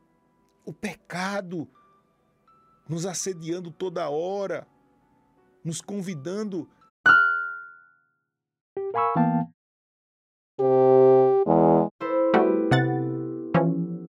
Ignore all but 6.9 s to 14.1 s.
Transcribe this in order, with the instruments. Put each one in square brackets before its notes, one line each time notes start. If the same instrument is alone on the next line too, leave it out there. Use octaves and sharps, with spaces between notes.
[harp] F6 F#6
[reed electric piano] G4
A#4 F5 G#5 B5 C#6 E6
E3 A#3 B3 F5 G5 A5
[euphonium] C3 [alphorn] G4
[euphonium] E2 [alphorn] G#3
[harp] E4 A4 C5
[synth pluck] G3 A3 F#4 [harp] B3 G4
[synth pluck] C3 F#5 A6
E3 F3 C#4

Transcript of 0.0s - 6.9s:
o pecado nos assediando toda hora, nos convidando